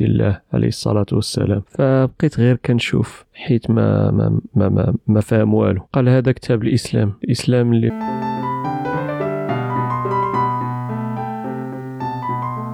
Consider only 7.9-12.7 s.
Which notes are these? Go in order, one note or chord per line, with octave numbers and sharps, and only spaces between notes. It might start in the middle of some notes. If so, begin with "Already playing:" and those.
Already playing: A3
A5
C3
A5
C3
B5
D3 G5
B4
D3 C5
D5
G3 E5
B2 F5
B5
B2
C6
G3
B5
C6
B2 B5
B2
A3
A3 G5
C3
C3
B2 A5
B5
B2
C6
A3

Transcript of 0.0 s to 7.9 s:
الله عليه الصلاة والسلام. فبقيت غير كنشوف. حيت ما ما ما ما, ما فهم والو. قال هذا كتاب الإسلام. الإسلام اللي